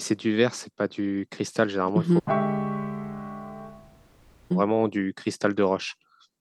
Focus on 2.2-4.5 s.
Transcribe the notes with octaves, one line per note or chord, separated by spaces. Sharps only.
D3 G#3 G4 E5 C#6